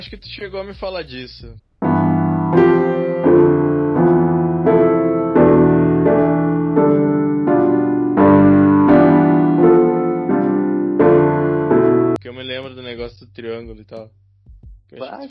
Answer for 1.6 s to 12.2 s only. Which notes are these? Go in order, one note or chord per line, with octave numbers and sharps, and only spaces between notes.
G2 E3 B3
F3 C4 G4
F2 D3 A3
F2 E3 B3 F4
C3 F3 A3 E4 A4
E2 B2 A3 D4
E3 A3 D4
D3 G3 D4 A4
B2 G3 B3 D4 F4
G2 D3 G3 D4
E3 G3 B3 D4 F4
F3 B3 F4 A4
C3 G3 D4 F4
F2 D3 A3 D4 F4
B2 A3 E4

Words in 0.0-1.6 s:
acho que tu chegou a me falar disso,